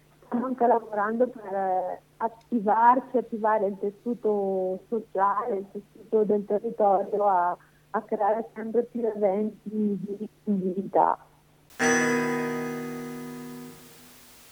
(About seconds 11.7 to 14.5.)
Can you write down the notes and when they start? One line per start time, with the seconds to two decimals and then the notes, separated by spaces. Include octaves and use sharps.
11.80 B2 D#3 D#4 E4 B5